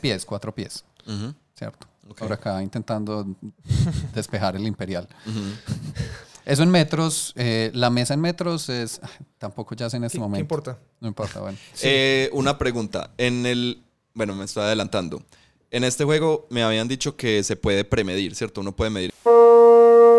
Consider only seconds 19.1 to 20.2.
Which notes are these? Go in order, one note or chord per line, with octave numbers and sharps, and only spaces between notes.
A#3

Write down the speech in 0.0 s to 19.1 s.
pies, cuatro pies. ¿cierto? Ok. Ahora acá intentando despejar el imperial. Ujú. Eso en metros, eh, la mesa en metros es, tampoco ya sé en este ¿Qué, qué momento. importa? No importa, bueno. Eh, una pregunta. En el. Bueno, me estoy adelantando. En este juego me habían dicho que se puede premedir, ¿cierto? Uno puede medir